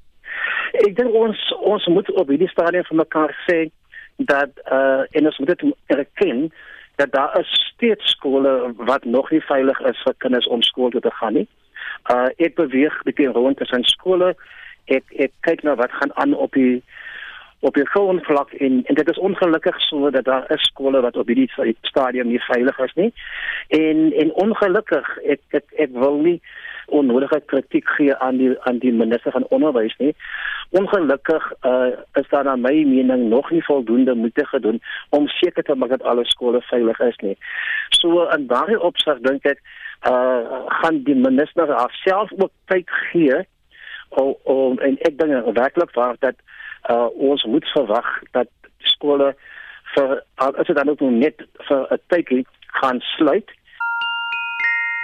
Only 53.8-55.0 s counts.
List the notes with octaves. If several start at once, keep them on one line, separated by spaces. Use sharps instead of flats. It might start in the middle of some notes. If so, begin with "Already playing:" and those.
Already playing: A#5 F6
F7
D#7
C7
A#6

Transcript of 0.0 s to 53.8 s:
Ek dink ons ons moet op hierdie stadium vir mekaar sê dat uh en ons moet dit erken dat daar is steeds skole wat nog nie veilig is vir kinders om skool toe te gaan nie. Uh ek beweeg bietjie rond tussen skole ek ek kyk na wat gaan aan op die op die grondvlak en en dit is ongelukkig so dat daar is skole wat op hierdie stadium nie veilig is nie. En en ongelukkig ek ek ek wil nie onnodige kritiek gee aan die aan die minister van onderwys nie. Ongelukkig uh, is daar na my mening nog nie voldoende moeite gedoen om seker te maak dat alle skole veilig is nie. So in daardie opsig dink ek uh gaan die minister haarself ook tyd gee om om en ek dink werklik waar dat uh, ons moet verwag dat skole vir as dit dan ook net vir 'n tydjie gaan sluit